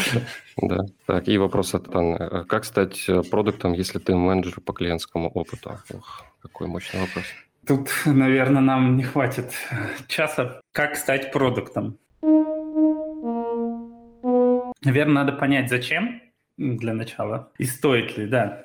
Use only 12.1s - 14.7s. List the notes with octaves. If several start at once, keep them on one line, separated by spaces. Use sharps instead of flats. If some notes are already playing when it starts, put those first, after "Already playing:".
D#4
D#4
A#3
B3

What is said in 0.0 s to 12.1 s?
да. Так, и вопрос от Анны. Как стать продуктом, если ты менеджер по клиентскому опыту? Ох, какой мощный вопрос. Тут, наверное, нам не хватит часа. Как стать продуктом?